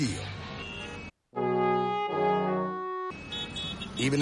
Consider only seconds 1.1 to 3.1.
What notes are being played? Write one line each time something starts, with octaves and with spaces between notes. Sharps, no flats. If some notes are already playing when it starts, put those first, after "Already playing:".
B2 F#3 G#4
F#2 D#3 F#3 G#4
F#4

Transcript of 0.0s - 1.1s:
deal.